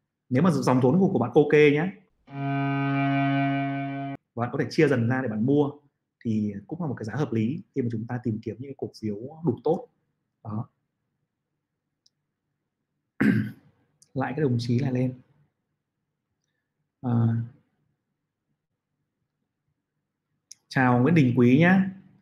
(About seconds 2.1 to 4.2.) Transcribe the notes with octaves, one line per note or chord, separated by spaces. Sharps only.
C#3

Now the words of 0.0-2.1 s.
nếu mà dòng vốn của của bạn ok nhé